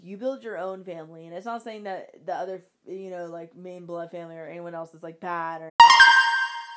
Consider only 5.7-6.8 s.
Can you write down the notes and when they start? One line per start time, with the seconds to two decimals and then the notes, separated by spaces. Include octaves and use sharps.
5.80 A#5
5.90 C6
6.00 G6